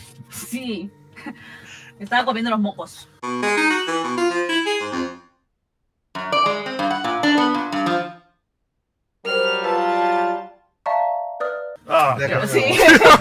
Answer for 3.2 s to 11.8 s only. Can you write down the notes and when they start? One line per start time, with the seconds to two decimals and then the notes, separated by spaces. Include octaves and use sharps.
3.23 B2
3.43 G#3
3.57 D#4
3.70 F#4
3.87 E3
4.04 B2
4.18 F4
4.30 F3
4.49 E4
4.66 G#4
4.81 G#2
4.92 F2
6.15 F#2
6.32 D5
6.46 G#3
6.66 C4
6.79 G2
6.90 F#5
7.04 A#2
7.23 D4
7.38 B3
7.54 A#2
7.72 G2
7.86 F3
9.25 F#3 G3 A#4 C5 F6
9.64 F4 B4 A5 E6
10.86 D5 E5 F5 A5 A#5 C#6
11.40 B4 D5 D#6 F6